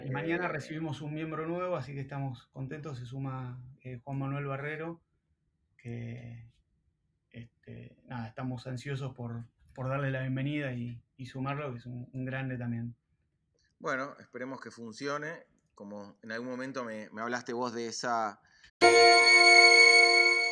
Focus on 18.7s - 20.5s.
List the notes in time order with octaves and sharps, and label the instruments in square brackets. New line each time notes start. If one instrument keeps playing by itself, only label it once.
[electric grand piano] F4 A#4 F5 [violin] C#7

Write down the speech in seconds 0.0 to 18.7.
Y mañana eh, recibimos un miembro nuevo, así que estamos contentos. Se suma eh, Juan Manuel Barrero, que. Este, nada, estamos ansiosos por, darle la bienvenida y, sumarlo, que es un grande también. Bueno, esperemos que funcione como en algún momento me, hablaste vos de esa